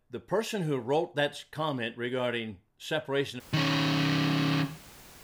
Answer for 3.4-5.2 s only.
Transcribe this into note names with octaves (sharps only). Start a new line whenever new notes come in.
D#3 C#4